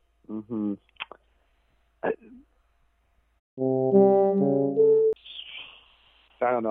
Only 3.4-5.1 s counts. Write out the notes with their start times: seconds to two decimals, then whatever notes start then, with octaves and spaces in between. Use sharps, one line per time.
3.59 C3
3.93 G3
4.40 C#3
4.77 A4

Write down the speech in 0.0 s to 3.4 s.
hmm I,